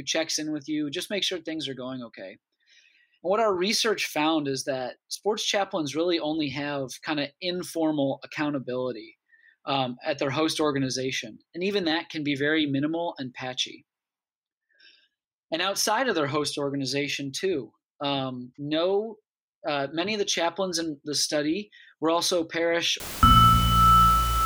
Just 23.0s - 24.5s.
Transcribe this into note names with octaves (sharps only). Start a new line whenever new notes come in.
A#1 E6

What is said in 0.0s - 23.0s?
checks in with you, just make sure things are going okay. And what our research found is that sports chaplains really only have kind of informal accountability um, at their host organization. And even that can be very minimal and patchy. And outside of their host organization, too, um, no, uh, many of the chaplains in the study were also parish